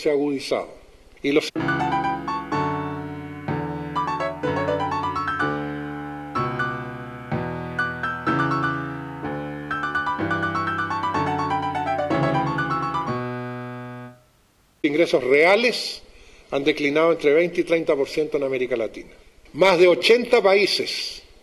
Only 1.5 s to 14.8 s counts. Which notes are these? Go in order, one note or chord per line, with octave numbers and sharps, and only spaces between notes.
C#2 C#3 E3
D6 F#6
F#5 A5
G5 B5
G5 B5
A5 C#6
F#2 D3 A5 C#6
E2 D3
B5 D6
A5 C#6
C#5 E5
F#2 D3 B4
C#5
B4 D5
G5 B5
A5 C#6
B5 D6
C#6 E6
E6 G6
D2 D3 D6 F#6
C#2 B2 C#6 E6
D6 F#6
E2 B2
D6 F#6
E6 G6
E2 C#3 E3 E6 G6
D6 F#6
C#6 E6
D6 F#6
D2 D3
E6 G6
D6 F#6
D6 F#6
B5 D6
G2 E3
D6 F#6
D6 F#6
C#6 E6
E6 G6
D6 F#6
A5 C#6
B5 D6
F#2 D3 A5 C#6
F#5 A5
A5 C#6
G5 B5
G5 B5
F#5 A5
E5 G5
D5 F#5
D2 C#3 E3 C#5 E5
C#5 E5
G5 B5
A5 C#6
D6 F#6
C#6 E6
C#6 E6
B5 D6
B2 C#6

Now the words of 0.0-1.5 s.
se ha agudizado y los